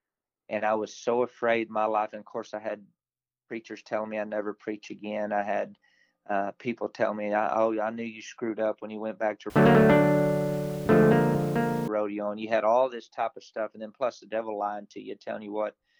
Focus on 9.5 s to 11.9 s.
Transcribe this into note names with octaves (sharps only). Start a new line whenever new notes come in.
D3 F#3 A3
A#3
A3
D4
D3 F3 G#3 A3
A#3
A#3